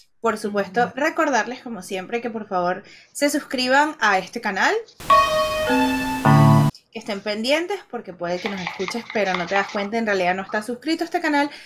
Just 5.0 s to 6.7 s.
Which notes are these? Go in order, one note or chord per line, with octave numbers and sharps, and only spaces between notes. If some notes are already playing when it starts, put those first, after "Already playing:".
D#5 E5 C#6
C4 B4 A5
A2 D3 C#4 B5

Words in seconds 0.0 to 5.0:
por supuesto, recordarles como siempre que por favor se suscriban a este canal